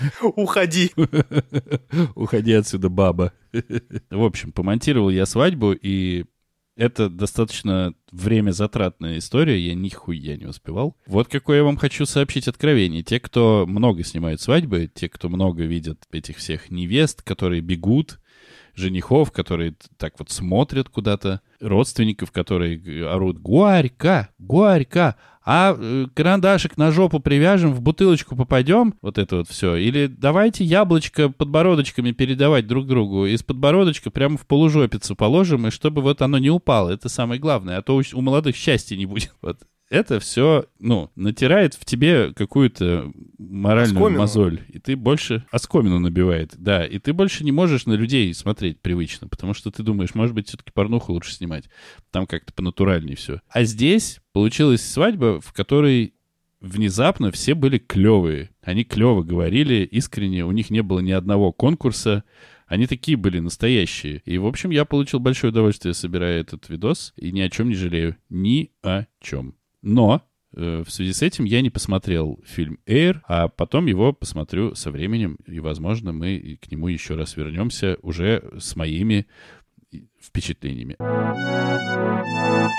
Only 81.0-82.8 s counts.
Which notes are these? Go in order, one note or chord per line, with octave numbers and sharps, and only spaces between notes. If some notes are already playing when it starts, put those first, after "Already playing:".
Already playing: A2 E3 B3
B2 F#3 C#4 F#5
A2 F#3 B3
A2 E3 B3 A5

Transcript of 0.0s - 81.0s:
уходи. Уходи отсюда, баба. В общем, помонтировал я свадьбу, и это достаточно время затратная история, я нихуя не успевал. Вот какое я вам хочу сообщить откровение. Те, кто много снимают свадьбы, те, кто много видят этих всех невест, которые бегут, женихов, которые так вот смотрят куда-то, родственников, которые орут «Горько! Горько! А э, карандашик на жопу привяжем, в бутылочку попадем?» Вот это вот все. Или давайте яблочко подбородочками передавать друг другу. Из подбородочка прямо в полужопицу положим, и чтобы вот оно не упало. Это самое главное. А то у, молодых счастья не будет. Вот. Это все, ну, натирает в тебе какую-то моральную Оскомину. мозоль. И ты больше... Оскомину набивает, да. И ты больше не можешь на людей смотреть привычно, потому что ты думаешь, может быть, все-таки порнуху лучше снимать. Там как-то понатуральнее все. А здесь получилась свадьба, в которой внезапно все были клевые. Они клево говорили, искренне, у них не было ни одного конкурса. Они такие были настоящие. И, в общем, я получил большое удовольствие, собирая этот видос, и ни о чем не жалею. Ни о чем. Но э, в связи с этим я не посмотрел фильм Air, а потом его посмотрю со временем, и, возможно, мы к нему еще раз вернемся уже с моими впечатлениями.